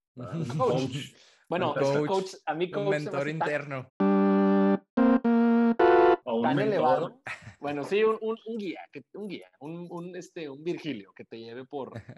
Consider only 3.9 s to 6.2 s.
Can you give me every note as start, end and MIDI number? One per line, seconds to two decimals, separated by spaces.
4.00 4.75 55
4.00 4.75 62
4.97 5.16 58
4.97 5.16 60
5.24 5.72 58
5.79 6.14 65
5.79 6.14 66
5.79 6.14 69
5.79 6.14 71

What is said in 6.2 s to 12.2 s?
Tan, tan elevado. Bueno, sí, un, un, un, guía, que, un guía, un, un, este, un Virgilio que te lleve por,